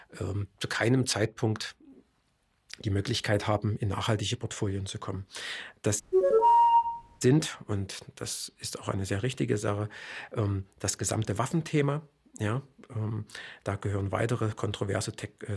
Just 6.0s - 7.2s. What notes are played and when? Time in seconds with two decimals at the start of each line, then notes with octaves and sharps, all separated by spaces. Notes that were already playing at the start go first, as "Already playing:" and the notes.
6.13 F#4
6.22 C#5
6.32 A4
6.41 A#5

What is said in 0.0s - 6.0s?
ähm, zu keinem Zeitpunkt die Möglichkeit haben, in nachhaltige Portfolien zu kommen. Das